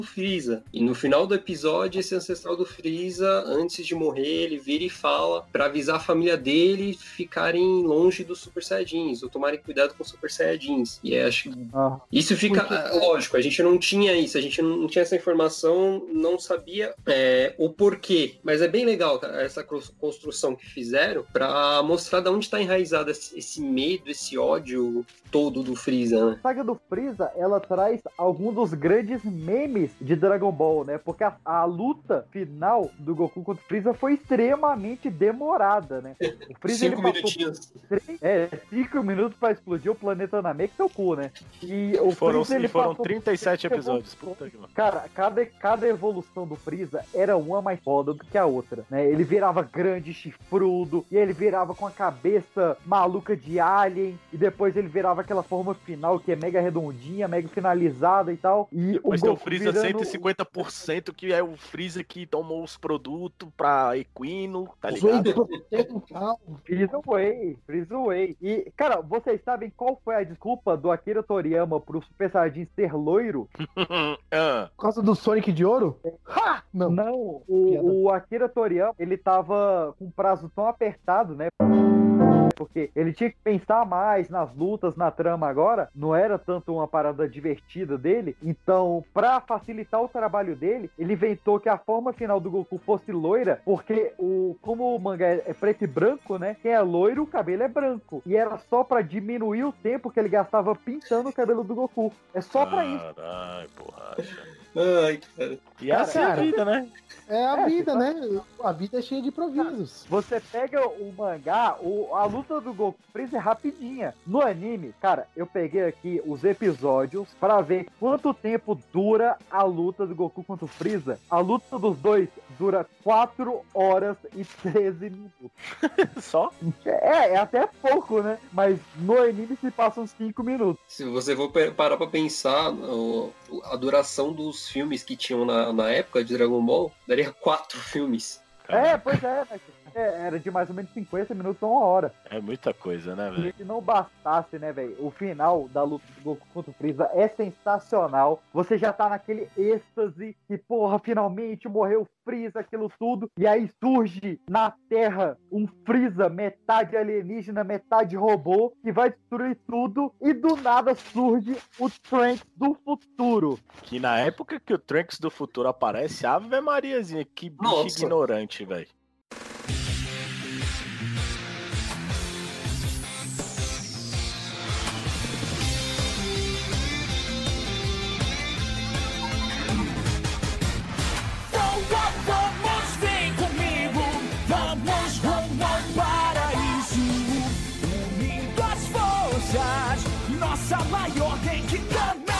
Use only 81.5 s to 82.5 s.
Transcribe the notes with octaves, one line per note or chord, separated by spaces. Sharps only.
A2 G3 D4
D#3 A3 C4 F4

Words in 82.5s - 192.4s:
Porque ele tinha que pensar mais nas lutas, na trama agora. Não era tanto uma parada divertida dele. Então, pra facilitar o trabalho dele, ele inventou que a forma final do Goku fosse loira, porque o como o mangá é preto e branco, né? Quem é loiro, o cabelo é branco. E era só pra diminuir o tempo que ele gastava pintando o cabelo do Goku. É só pra isso. Caralho, borracha. Ai, cara. E essa é a Cara, vida, né? É a É, vida, né? A vida é cheia de improvisos. Você pega o mangá, o, a luta do Goku Freeza é rapidinha. No anime, cara, eu peguei aqui os episódios pra ver quanto tempo dura a luta do Goku contra o Freeza. A luta dos dois dura 4 horas e 13 minutos. Só? É, é até pouco, né? Mas no anime se passa uns 5 minutos. Se você for parar pra pensar, a duração dos filmes que tinham na, na época de Dragon Ball, daria quatro filmes. É, pois é, né? É, era de mais ou menos 50 minutos a uma hora. É muita coisa, né, velho? Se não bastasse, né, velho? O final da luta do Goku contra o Freeza é sensacional. Você já tá naquele êxtase que, porra, finalmente morreu o Freeza, aquilo tudo. E aí surge na Terra um Freeza, metade alienígena, metade robô, que vai destruir tudo. E do nada surge o Trunks do futuro. Que na época que o Trunks do futuro aparece, Ave Mariazinha, que bicho Nossa. ignorante, velho. Nossa maior Genkidama